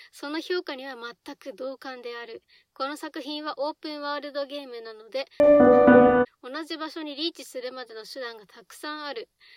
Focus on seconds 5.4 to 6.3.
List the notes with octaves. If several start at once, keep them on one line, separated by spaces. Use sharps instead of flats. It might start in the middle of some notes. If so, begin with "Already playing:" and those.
Already playing: D4 D5
B3
B3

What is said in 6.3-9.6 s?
同じ場所にリーチするまでの手段がたくさんある。